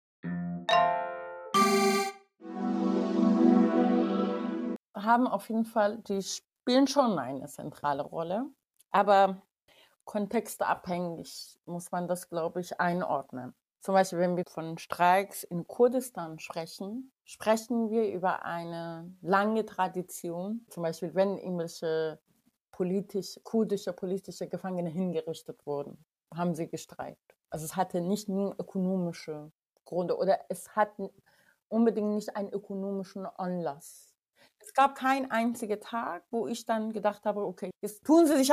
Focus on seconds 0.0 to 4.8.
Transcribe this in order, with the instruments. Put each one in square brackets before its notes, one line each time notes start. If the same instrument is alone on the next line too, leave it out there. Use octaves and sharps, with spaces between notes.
[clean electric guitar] F2
[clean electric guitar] A4 C5 A5 [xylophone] E5 F5 C6
[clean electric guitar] G#3 A#3 [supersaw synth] G4 C7 D7 [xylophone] D6
[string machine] G3 A3 B3 E4 F#4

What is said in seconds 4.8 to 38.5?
haben auf jeden Fall, die spielen schon eine zentrale Rolle. Aber kontextabhängig muss man das, glaube ich, einordnen. Zum Beispiel, wenn wir von Streiks in Kurdistan sprechen, sprechen wir über eine lange Tradition. Zum Beispiel, wenn irgendwelche politisch, kurdische politische Gefangene hingerichtet wurden, haben sie gestreikt. Also es hatte nicht nur ökonomische Gründe oder es hat unbedingt nicht einen ökonomischen Anlass. Es gab keinen einzigen Tag, wo ich dann gedacht habe, okay, jetzt tun sie sich